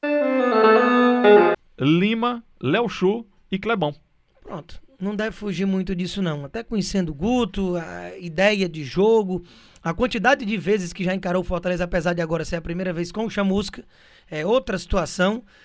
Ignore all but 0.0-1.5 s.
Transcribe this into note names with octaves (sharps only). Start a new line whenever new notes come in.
D4
C4
B3
A3
A3
B3
G#3
F3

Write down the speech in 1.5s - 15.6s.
Lima, Léo Chu e Clebão. Pronto. Não deve fugir muito disso, não. Até conhecendo o Guto, a ideia de jogo, a quantidade de vezes que já encarou o Fortaleza, apesar de agora ser a primeira vez com o Chamusca, é outra situação.